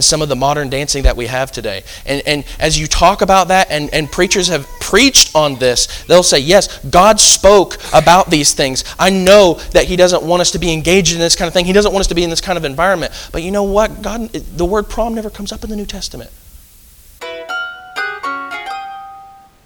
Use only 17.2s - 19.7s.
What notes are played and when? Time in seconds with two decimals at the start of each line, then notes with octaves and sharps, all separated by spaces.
17.21 E4 F#4 B4
17.49 F#5 F6
17.96 G4 G#4 D#6 F#6
18.23 C#4 F#4 C#6
18.51 F4 F#4 G#4
18.66 G5 D#6